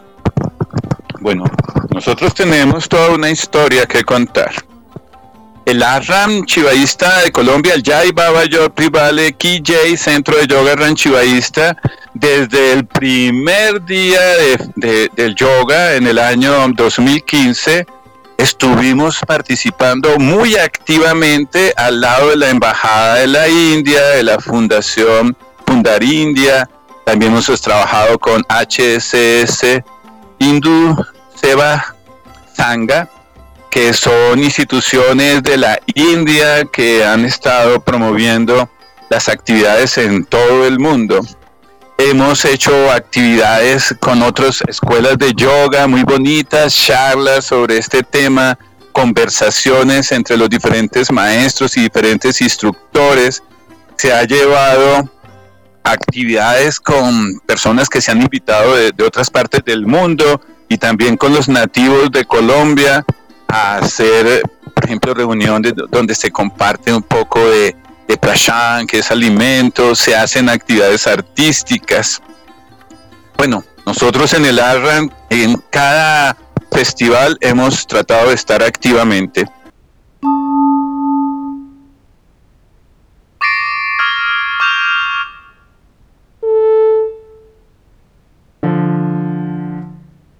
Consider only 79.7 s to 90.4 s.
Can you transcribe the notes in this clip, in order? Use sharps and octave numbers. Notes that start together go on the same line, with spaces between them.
C#4 A5 D#6
C#6 D6 A6 A#6 C7 D7
C#6 D#6 F6 G#6
C#6 D6 F6 G6 E7 F7
A4
D3 F3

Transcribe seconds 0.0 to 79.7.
Bueno, nosotros tenemos toda una historia que contar. El Arram Chivaísta de Colombia, el Jai Baba Yopi Vale KJ, Centro de Yoga Ram Chivaísta, desde el primer día del yoga en el año 2015, estuvimos participando muy activamente al lado de la Embajada de la India, de la Fundación Fundar India, también hemos trabajado con HSS Hindu Seva Sangha, que son instituciones de la India que han estado promoviendo las actividades en todo el mundo. Hemos hecho actividades con otras escuelas de yoga muy bonitas, charlas sobre este tema, conversaciones entre los diferentes maestros y diferentes instructores. Se ha llevado actividades con personas que se han invitado de, otras partes del mundo y también con los nativos de Colombia a hacer, por ejemplo, reuniones donde se comparte un poco de, de prashan, que es alimento, se hacen actividades artísticas. Bueno, nosotros en el ARRAN, en cada festival hemos tratado de estar activamente.